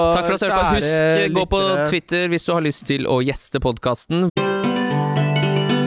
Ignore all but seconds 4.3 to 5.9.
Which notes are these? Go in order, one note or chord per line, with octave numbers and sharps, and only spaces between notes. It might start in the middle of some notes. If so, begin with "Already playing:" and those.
G3 C5
B3
D5
D3
D3 E5
F#5
G3
D5
B3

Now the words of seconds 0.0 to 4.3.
Takk for at dere hører på. Husk, kjære gå på. Twitter hvis du har lyst til å gjeste podkasten.